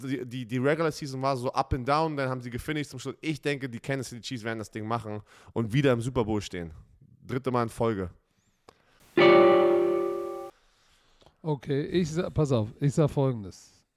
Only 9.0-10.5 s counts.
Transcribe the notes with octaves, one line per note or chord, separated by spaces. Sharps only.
F4 G4 C#5 D5